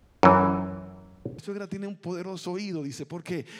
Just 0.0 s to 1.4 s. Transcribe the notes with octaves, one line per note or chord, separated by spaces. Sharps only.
F#2 E3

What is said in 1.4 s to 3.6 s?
suegra tiene un poderoso oído. Dice, ¿por qué?